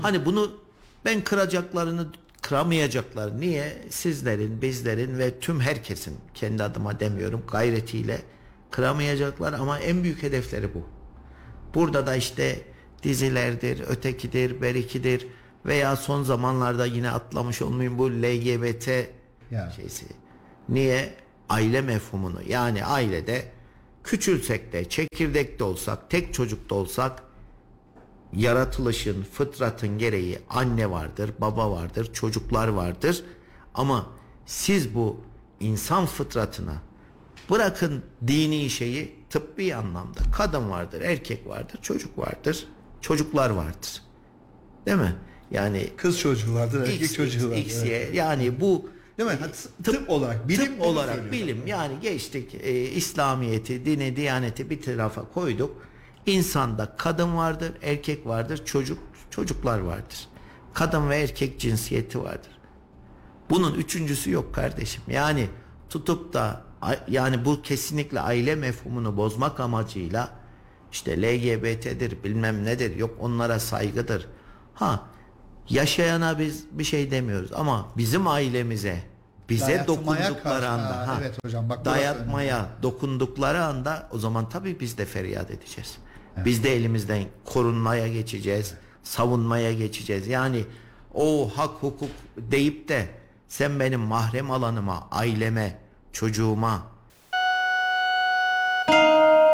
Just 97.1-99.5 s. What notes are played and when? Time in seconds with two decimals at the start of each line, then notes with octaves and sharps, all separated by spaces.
97.33 F#5
98.88 D#4 F5